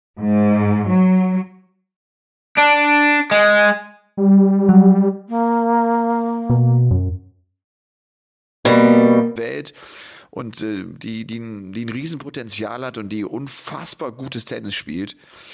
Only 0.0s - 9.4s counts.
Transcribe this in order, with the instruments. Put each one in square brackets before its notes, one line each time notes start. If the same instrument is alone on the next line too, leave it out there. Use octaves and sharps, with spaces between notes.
[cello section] G#2
F#3
[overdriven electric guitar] D4
G#3
[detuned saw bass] G3
[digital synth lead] F#3
[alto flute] A#3
[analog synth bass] B2
F#2
[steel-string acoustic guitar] B2 G3 [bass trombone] A#3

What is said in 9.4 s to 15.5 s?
Welt und äh, die, die, die ein Riesenpotenzial hat und die unfassbar gutes Tennis spielt.